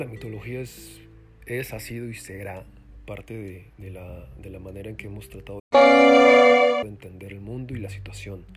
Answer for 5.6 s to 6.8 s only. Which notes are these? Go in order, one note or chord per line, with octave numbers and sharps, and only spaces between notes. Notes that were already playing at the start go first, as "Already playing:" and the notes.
B3 C#4 D5 F5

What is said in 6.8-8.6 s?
de entender el mundo y la situación,